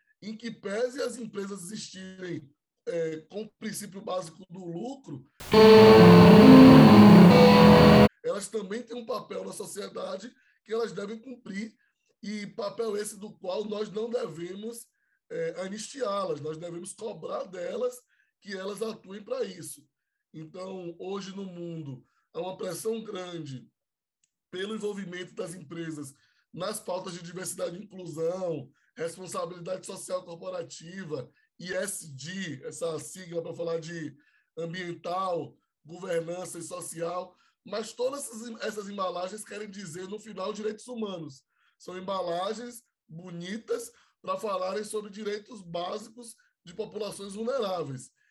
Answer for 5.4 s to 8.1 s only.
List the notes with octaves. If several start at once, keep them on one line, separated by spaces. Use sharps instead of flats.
G#3 A4
A2
F3
G#3
C4
A2
G#3
F3
G#3 B4
E2
G#3